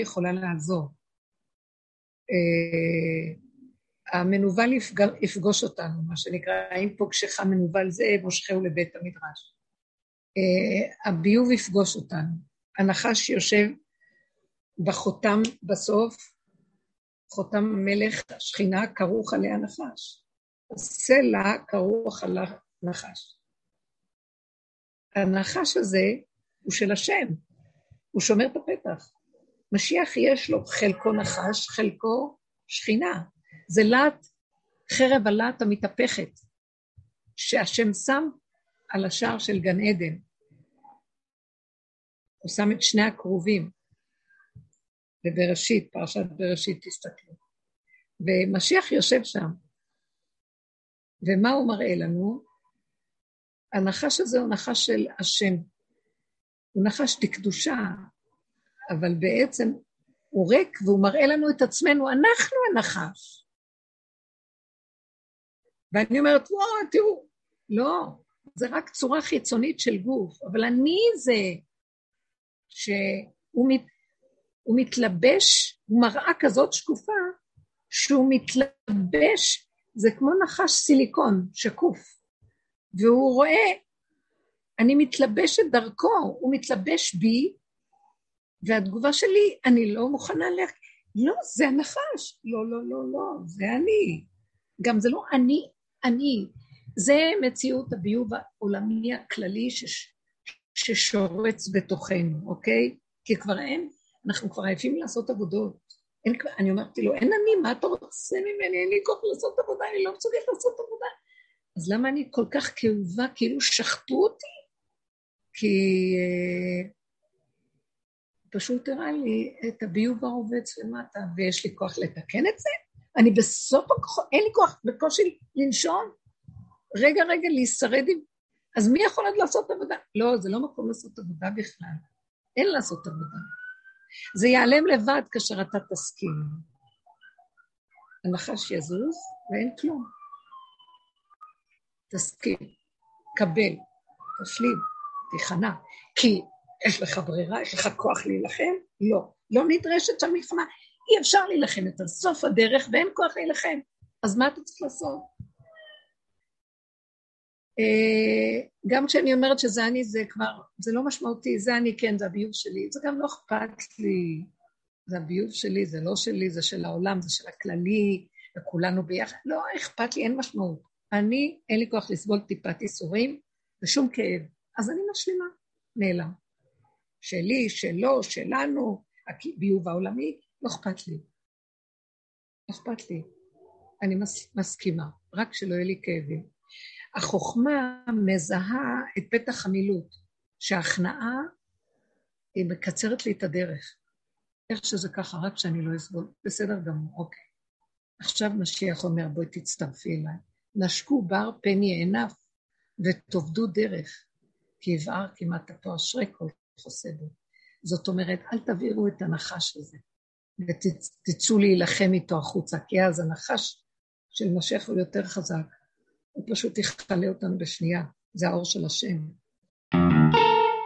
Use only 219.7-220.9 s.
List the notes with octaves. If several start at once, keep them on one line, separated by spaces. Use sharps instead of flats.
F2
D#2
A4 A#4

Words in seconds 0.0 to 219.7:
יכולה לעזור. אה, המנוול יפגוש אותנו, מה שנקרא, אם פוגשך מנוול זה, מושכהו לבית המדרש. אה, הביוב יפגוש אותנו. הנחש יושב בחותם בסוף, חותם המלך, השכינה, כרוך עליה נחש. הסלע כרוך על הנחש. הנחש הזה הוא של השם, הוא שומר את הפתח. משיח יש לו חלקו נחש, חלקו שכינה. זה להט, חרב הלהט המתהפכת, שהשם שם על השער של גן עדן. הוא שם את שני הקרובים. בבראשית, פרשת בראשית, תסתכלו. ומשיח יושב שם. ומה הוא מראה לנו? הנחש הזה הוא נחש של השם. הוא נחש לקדושה, אבל בעצם הוא ריק והוא מראה לנו את עצמנו, אנחנו הנחש. ואני אומרת, וואו, תראו, לא, זה רק צורה חיצונית של גוף, אבל אני זה שהוא מת, מתלבש, הוא מראה כזאת שקופה, שהוא מתלבש, זה כמו נחש סיליקון, שקוף, והוא רואה, אני מתלבשת דרכו, הוא מתלבש בי, והתגובה שלי, אני לא מוכנה ל... לא, זה הנחש. לא, לא, לא, לא, זה אני. גם זה לא אני, אני. זה מציאות הביוב העולמי הכללי שש, ששורץ בתוכנו, אוקיי? כי כבר אין, אנחנו כבר עייפים לעשות עבודות. אין, אני אומרת לו, אין אני, מה אתה רוצה ממני? אין לי כוח לעשות עבודה, אני לא מסוגלת לעשות עבודה. אז למה אני כל כך כאובה, כאילו שחטו אותי? כי אה, פשוט הראה לי את הביוב הרובץ למטה, ויש לי כוח לתקן את זה? אני בסוף הכוח, אין לי כוח בקושי לנשום? רגע, רגע, להישרד עם... אז מי יכול עוד לעשות עבודה? לא, זה לא מקום לעשות עבודה בכלל. אין לעשות עבודה. זה ייעלם לבד כאשר אתה תסכים. הנחש יזוז ואין כלום. תסכים, קבל, תשלים, תיכנע. כי יש לך ברירה? יש לך כוח להילחם? לא. לא נדרשת שם מלחמה. אי אפשר להילחם יותר. סוף הדרך ואין כוח להילחם. אז מה אתה צריך לעשות? אה, גם כשאני אומרת שזה אני, זה כבר, זה לא משמעותי, זה אני כן, זה הביוב שלי. זה גם לא אכפת לי. זה הביוב שלי, זה לא שלי, זה של העולם, זה של הכללי, וכולנו ביחד. לא אכפת לי, אין משמעות. אני, אין לי כוח לסבול טיפת ייסורים ושום כאב. אז אני משלימה, נעלם. שלי, שלו, שלנו, הביוב העולמי, לא אכפת לי. לא אכפת לי. אני מס, מסכימה, רק שלא יהיה לי כאבים. החוכמה מזהה את פתח המילוט, שההכנעה היא מקצרת לי את הדרך. איך שזה ככה, רק שאני לא אסבול. בסדר גמור, אוקיי. עכשיו משיח אומר, בואי תצטרפי אליי. נשקו בר פן יענף ותאבדו דרך, כי יבער כמעט אפו אשרי כל חוסה בו. זאת אומרת, אל תעבירו את הנחש הזה, ותצאו להילחם איתו החוצה, כי אז הנחש של משך הוא יותר חזק. הוא פשוט יכלה אותנו בשנייה, זה האור של השם.